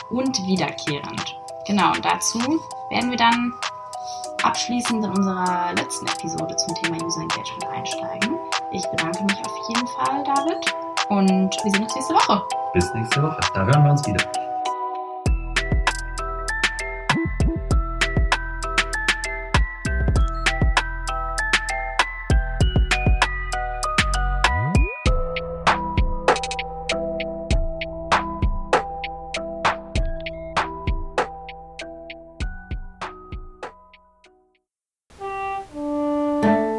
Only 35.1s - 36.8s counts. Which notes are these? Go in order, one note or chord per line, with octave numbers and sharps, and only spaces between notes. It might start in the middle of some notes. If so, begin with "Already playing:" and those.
G4
D4
A3